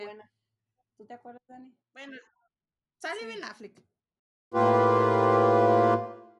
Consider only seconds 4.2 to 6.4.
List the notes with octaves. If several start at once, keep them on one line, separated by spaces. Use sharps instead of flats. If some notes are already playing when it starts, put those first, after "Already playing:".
A2 A#3 F4 G4 B4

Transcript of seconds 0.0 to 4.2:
buena. ¿Tú te acuerdas, Dani? Bueno, sale Sí. Ben Affleck.